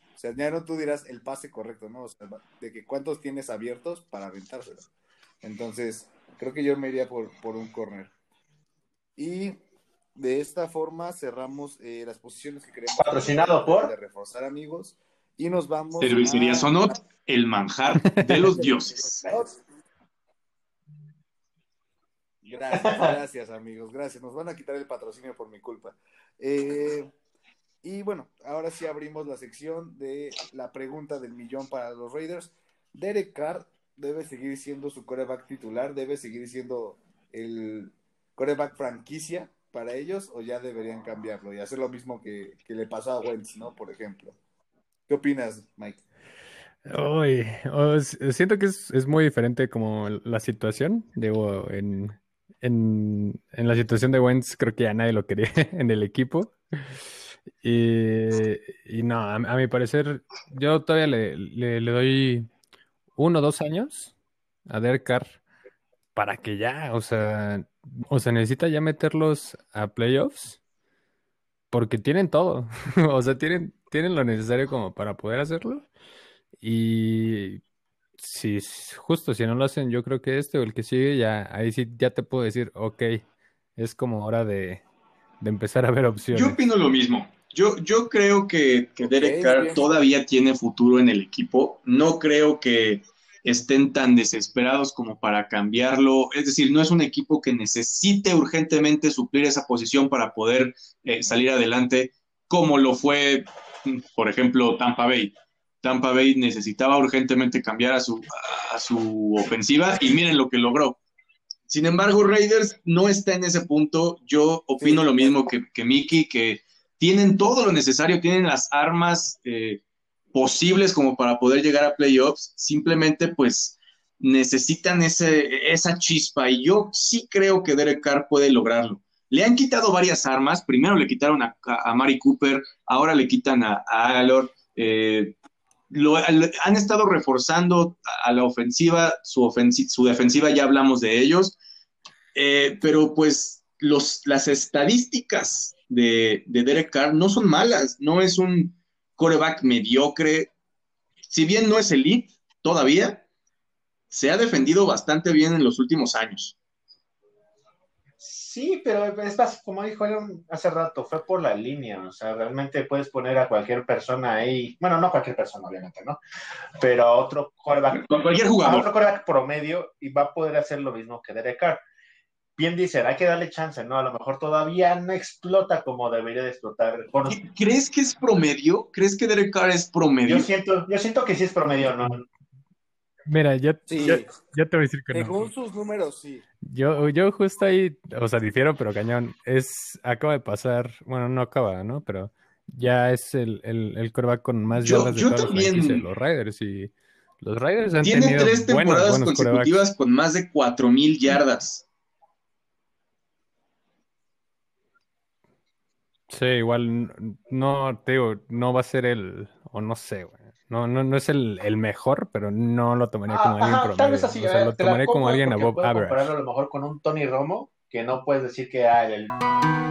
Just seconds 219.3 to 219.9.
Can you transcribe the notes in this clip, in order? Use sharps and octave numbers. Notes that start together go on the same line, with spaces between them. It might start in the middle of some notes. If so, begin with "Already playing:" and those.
Already playing: B2 E5
B3
D#3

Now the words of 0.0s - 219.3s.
O sea, ya no tú dirás el pase correcto, ¿no? O sea, de que cuántos tienes abiertos para aventárselo. Entonces, creo que yo me iría por, por un corner. Y de esta forma cerramos eh, las posiciones que queremos Patrocinado por- de reforzar amigos y nos vamos Cervecería a- Sonot, el manjar de los dioses. Gracias, gracias amigos, gracias. Nos van a quitar el patrocinio por mi culpa. Eh, y bueno, ahora sí abrimos la sección de la pregunta del millón para los Raiders. Derek Carr debe seguir siendo su coreback titular, debe seguir siendo el coreback franquicia para ellos o ya deberían cambiarlo y hacer lo mismo que, que le pasó a Wentz, ¿no? Por ejemplo. ¿Qué opinas, Mike? Uy, siento que es, es, muy diferente como la situación. Digo, en, en, en, la situación de Wentz creo que ya nadie lo quería en el equipo. Y, y no, a, mi parecer, yo todavía le, le, le doy uno o dos años a Derek Carr para que ya, o sea, o sea, necesita ya meterlos a playoffs porque tienen todo, o sea, tienen, tienen lo necesario como para poder hacerlo y si justo si no lo hacen, yo creo que este o el que sigue ya, ahí sí ya te puedo decir, ok, es como hora de, de empezar a ver opciones. Yo opino lo mismo. Yo, yo creo que, que Derek okay, Carr bien. todavía tiene futuro en el equipo. No creo que estén tan desesperados como para cambiarlo. Es decir, no es un equipo que necesite urgentemente suplir esa posición para poder eh, salir adelante, como lo fue, por ejemplo, Tampa Bay. Tampa Bay necesitaba urgentemente cambiar a su, a su ofensiva y miren lo que logró. Sin embargo, Raiders no está en ese punto. Yo opino sí. lo mismo que, que Mickey, que tienen todo lo necesario, tienen las armas eh, posibles como para poder llegar a playoffs, simplemente pues necesitan ese, esa chispa. Y yo sí creo que Derek Carr puede lograrlo. Le han quitado varias armas, primero le quitaron a, a Mari Cooper, ahora le quitan a, a eh, han estado reforzando a la ofensiva, su, ofensi su defensiva ya hablamos de ellos, eh, pero pues los, las estadísticas de, de Derek Carr no son malas, no es un coreback mediocre, si bien no es elite todavía, se ha defendido bastante bien en los últimos años. Sí, pero es como dijo hace rato, fue por la línea, o sea, realmente puedes poner a cualquier persona ahí, bueno, no cualquier persona, obviamente, ¿no? Pero a otro coreback, Con cualquier jugador. a otro coreback promedio y va a poder hacer lo mismo que Derek Carr. Bien dicen, hay que darle chance, ¿no? A lo mejor todavía no explota como debería de explotar. Bueno, ¿Crees que es promedio? ¿Crees que Derek Carr es promedio? Yo siento, yo siento que sí es promedio, ¿no? Mira, yo, sí. yo, yo, te voy a decir que Según no. sus números, sí. Yo, yo justo ahí, o sea, difiero, pero cañón, es, acaba de pasar, bueno, no acaba, ¿no? Pero ya es el, el, el coreback con más yo, yardas de yo todas también... de los Raiders y los Raiders han Tienen tenido tres temporadas buenos, buenos consecutivas con más de 4000 yardas. Sí, igual no, te digo, no va a ser el, o no sé, güey. No, no, no es el, el, mejor, pero no lo tomaría como ah, alguien ajá, promedio. Tal vez así, o sea, eh, lo tomaría como alguien above average. compararlo a lo mejor con un Tony Romo, que no puedes decir que ah, el